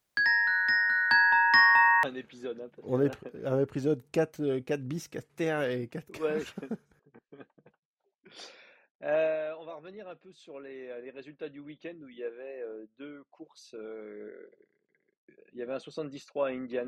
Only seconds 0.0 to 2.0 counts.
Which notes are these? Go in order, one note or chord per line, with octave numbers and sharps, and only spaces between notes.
G#6
A#5 A#6
F#6
F#6 A#6
F#6
A#5 G#6
A#5
C#6 A#6
A#5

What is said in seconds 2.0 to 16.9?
un épisode. Hein, On est un épisode 4, 4 euh, bis, 4 terres et 4 ouais. euh, on va revenir un peu sur les, les résultats du week-end où il y avait euh, deux courses. Euh, il y avait un 73 à Indian